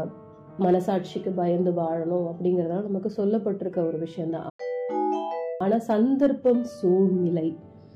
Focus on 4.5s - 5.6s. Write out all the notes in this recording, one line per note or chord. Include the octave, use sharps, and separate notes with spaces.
B4 D5 G5
A3 D#4 F#4 G#5
E5 G5 G#5 B5
B4 E5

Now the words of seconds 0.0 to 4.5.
மனசாட்சிக்கு பயந்து வாழணும் அப்படிங்கிறதெல்லாம் நமக்கு சொல்லப்பட்டிருக்க ஒரு விஷயம்தான்.